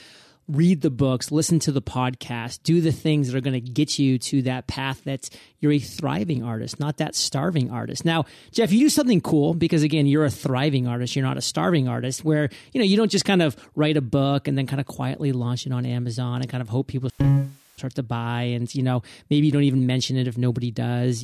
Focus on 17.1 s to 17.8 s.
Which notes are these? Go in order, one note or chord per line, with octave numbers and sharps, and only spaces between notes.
C#3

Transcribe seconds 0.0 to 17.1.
read the books, listen to the podcast, do the things that are going to get you to that path that's you're a thriving artist, not that starving artist. Now, Jeff, you do something cool because again, you're a thriving artist. You're not a starving artist where, you know, you don't just kind of write a book and then kind of quietly launch it on Amazon and kind of hope people